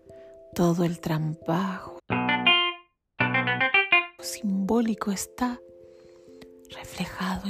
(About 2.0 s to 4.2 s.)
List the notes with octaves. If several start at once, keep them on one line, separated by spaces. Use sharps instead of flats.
B1 B2
D4
F4
B1 B2 D4
C4
B3
C4
G4
F4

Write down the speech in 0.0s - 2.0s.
Todo el trabajo